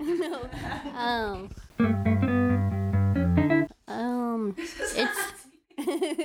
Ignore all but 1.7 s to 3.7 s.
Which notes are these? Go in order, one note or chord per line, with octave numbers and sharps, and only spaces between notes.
A#3
G2 A3
G2 A3
C4
G2 B3
G2
G2
G2
F2 C#4
D3 D#4
E4